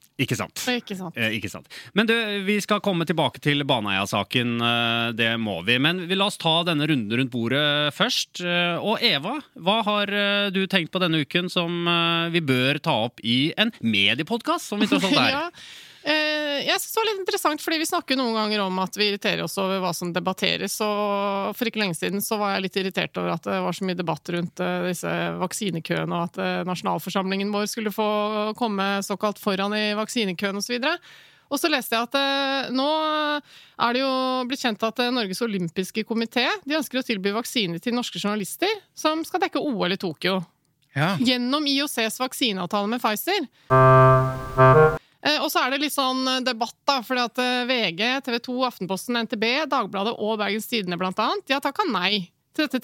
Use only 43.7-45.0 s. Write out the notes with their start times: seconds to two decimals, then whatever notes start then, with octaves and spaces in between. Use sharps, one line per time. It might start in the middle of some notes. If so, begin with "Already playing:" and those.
Already playing: C3
44.58 C3
44.74 D#3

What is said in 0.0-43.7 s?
Ikke sant. Ikke sant. Eh, ikke sant. Men du, vi skal komme tilbake til Baneheia-saken. eh, Det må vi. Men vi la oss ta denne runden rundt bordet først. Eh, Og Eva, hva har eh, du tenkt på denne uken som vi bør ta opp i en mediepodkast, som vi tross alt er? Ja. Eh, jeg synes det var litt interessant, fordi Vi snakker noen ganger om at vi irriterer oss over hva som debatteres. og For ikke lenge siden så var jeg litt irritert over at det var så mye debatt rundt eh, disse vaksinekøene, og at eh, nasjonalforsamlingen vår skulle få komme såkalt foran i vaksinekøen osv. Og så leste jeg at nå er det jo blitt kjent at Norges olympiske komité de ønsker å tilby vaksiner til norske journalister som skal dekke OL i Tokyo Ja. gjennom IOCs vaksineavtale med Pfizer.